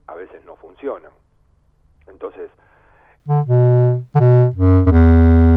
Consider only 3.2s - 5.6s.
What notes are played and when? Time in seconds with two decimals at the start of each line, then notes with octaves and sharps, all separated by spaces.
3.28 D3
3.46 B2
4.15 D3
4.20 B2
4.56 F#2
4.86 F#2
4.92 E2